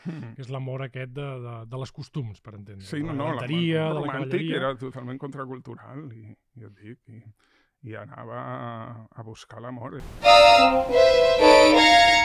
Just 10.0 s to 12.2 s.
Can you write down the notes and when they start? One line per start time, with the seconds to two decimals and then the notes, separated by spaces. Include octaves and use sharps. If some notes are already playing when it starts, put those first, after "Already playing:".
10.23 D5 F5 A#5 D#6 E6
10.60 C4
10.91 B4 C5 E5
11.38 D#4 A4 B4 C#5 D#5 D7
11.75 F5 A#5 G#6 A#6 C#7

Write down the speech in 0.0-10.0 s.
Mm. Que és l'amor aquest de, de, de les costums, per entendre. Sí, no, no, l'amor romàntic era totalment contracultural, i, i et dic, i, i anava a, a buscar l'amor.